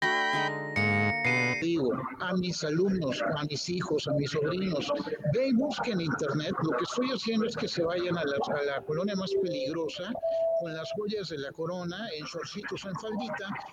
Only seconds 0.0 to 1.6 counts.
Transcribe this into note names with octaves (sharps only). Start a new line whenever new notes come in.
A3 D4 F#4 G5 B5 A#6
D3 G#3 D#4
G#2 A#3 A#5 C#7
B2 D4 G4 C7 D#7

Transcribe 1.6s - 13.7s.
digo a mis alumnos, a mis hijos, a mis sobrinos, ve y busquen en internet, lo que estoy haciendo es que se vayan a la, a la colonia más peligrosa, con las joyas de la corona, en shortcitos en faldita,